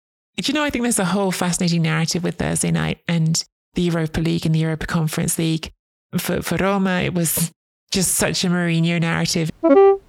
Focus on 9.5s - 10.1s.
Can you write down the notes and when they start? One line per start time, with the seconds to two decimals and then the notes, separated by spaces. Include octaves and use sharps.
9.64 E4
9.69 C#4
9.75 G4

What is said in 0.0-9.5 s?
Do you know, I think there's a whole fascinating narrative with Thursday night and the Europa League and the Europa Conference League. For, for Roma, it was just such a Mourinho narrative.